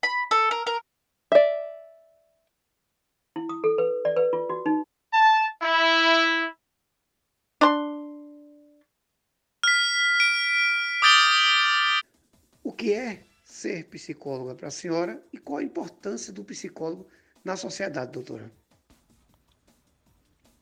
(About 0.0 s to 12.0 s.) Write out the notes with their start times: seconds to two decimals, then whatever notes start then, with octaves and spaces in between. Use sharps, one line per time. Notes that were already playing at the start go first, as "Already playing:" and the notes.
0.03 B5
0.31 A4
0.51 A#4
0.67 A#4
1.32 D5 E5
3.36 E4
3.49 D#6
3.64 A4
3.78 B4
4.05 D5
4.17 B4
4.33 F4
4.50 F#4
4.66 D#4
5.13 A5
5.62 E4
7.61 D4 C6
9.63 F6 B6
10.20 D7
11.02 D6 D#6 G6 A6 D7 G7